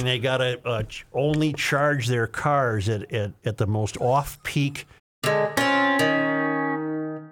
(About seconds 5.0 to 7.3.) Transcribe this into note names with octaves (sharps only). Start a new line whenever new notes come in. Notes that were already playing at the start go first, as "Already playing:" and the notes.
D3 G#3
C4 C#4 F4
D#3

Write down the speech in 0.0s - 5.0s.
they got to uh, ch- only charge their cars at, at, at the most off-peak